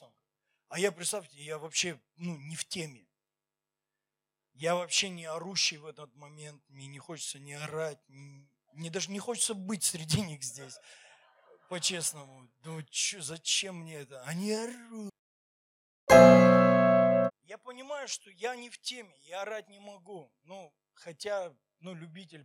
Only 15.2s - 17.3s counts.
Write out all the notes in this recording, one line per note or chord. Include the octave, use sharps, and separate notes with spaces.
B1 C5 C#5 E5 G#5 C6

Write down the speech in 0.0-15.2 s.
там. А я, представьте, я вообще ну, не в теме. Я вообще не орущий в этот момент, мне не хочется не орать, мне даже не хочется быть среди них здесь, по-честному. Ну, чё, зачем мне это? Они орут.